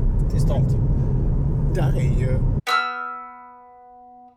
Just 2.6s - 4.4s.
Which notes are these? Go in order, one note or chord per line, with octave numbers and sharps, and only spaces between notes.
B3 E6 F6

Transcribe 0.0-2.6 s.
Till start. Där är ju